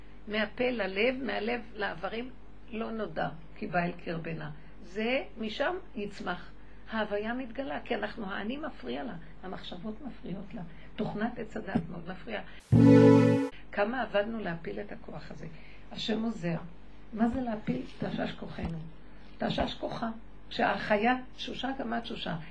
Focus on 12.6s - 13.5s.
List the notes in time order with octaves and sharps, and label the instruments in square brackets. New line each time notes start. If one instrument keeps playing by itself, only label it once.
[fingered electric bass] A#2 E3 A#3 [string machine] C#4 A4 B4